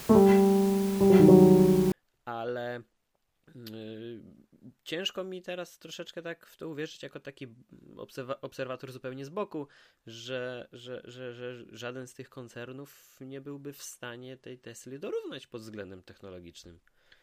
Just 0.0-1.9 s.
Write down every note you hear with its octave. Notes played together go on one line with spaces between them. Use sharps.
A3
G3
G3
F#3
D#3
F#3